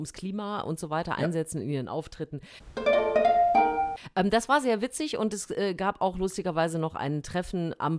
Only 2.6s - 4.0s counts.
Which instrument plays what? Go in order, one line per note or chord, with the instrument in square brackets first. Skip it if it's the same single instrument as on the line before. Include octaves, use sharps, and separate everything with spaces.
[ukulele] C5
D5
F4 A4 D#5
D#5
F5
D#4 A#4 G5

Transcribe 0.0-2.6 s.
ums Klima und so weiter, einsetzen in ihren Auftritten.